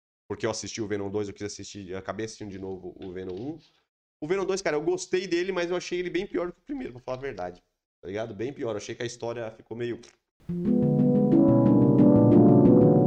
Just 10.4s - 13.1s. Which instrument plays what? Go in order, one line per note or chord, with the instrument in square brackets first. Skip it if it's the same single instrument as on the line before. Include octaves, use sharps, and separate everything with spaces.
[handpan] F3
G#3 B3
D3
G3 B3
G#3
C#4 E4
B2
G3 A#3 D4
C#3
F3 G#3 B3 D4
A#2
F#3 A3 D4 F4
C#3
F#3 B3
D#3